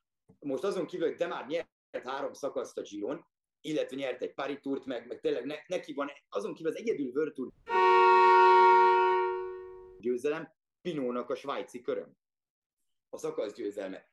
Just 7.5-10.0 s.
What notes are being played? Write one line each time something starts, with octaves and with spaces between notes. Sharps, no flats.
F#4 A#4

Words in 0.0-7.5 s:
Most azon kívül, hogy de már nyert három szakaszt a Giron, illetve nyert egy paritúrt, meg, meg tényleg ne, neki van, azon kívül az egyedül World